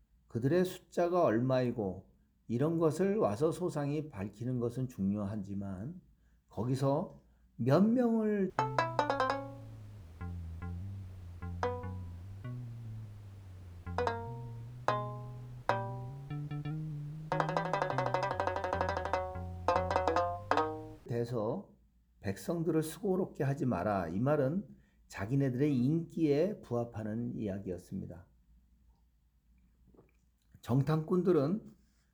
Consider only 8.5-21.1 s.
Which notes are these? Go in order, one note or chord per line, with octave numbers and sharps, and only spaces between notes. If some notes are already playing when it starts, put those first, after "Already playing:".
C3 A4
B2 E4
A#2 D4
C#4
A2 C4
C#4
A#2
A2
G#2
E2
F2
E2
F2
G2
F#2
F2
F2
F#2 B3
F#2
F2
G2
B2
A#2
A2
G#2
G2
F#2
F2
F2
B3
G2 A#3
B2
A#2
B2
B2 G#3
A#2 G3
B2
C#3
D3
D3
D3
D#3
D3
D#3
D#3 F#3
G3
F#3
E3 G3
F#3
D3 G3
F#3
C3 G3
F#3
B2 G3
C3 F#3
G3
F#2 F#3
G3
F#3
F2 G3
F#3
F2 G3
F#3
G3
E2 F#3
G3
F#3
F2
F3
F2 F#3
G3
E2 F#3
E3
F#2 F3
G2
D3
G#2 D#3
A2